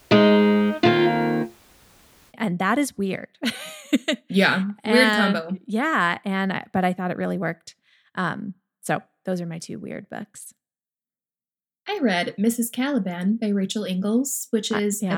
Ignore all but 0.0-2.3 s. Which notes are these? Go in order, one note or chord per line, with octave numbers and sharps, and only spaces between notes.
G#2 G#3 D#4
F2 D#3 A#3 F4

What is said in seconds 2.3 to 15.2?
And that is weird. yeah. Weird combo. Yeah. And, but I thought it really worked. Um, so those are my two weird books. I read Mrs. Caliban by Rachel Ingalls, which uh, is uh, yeah.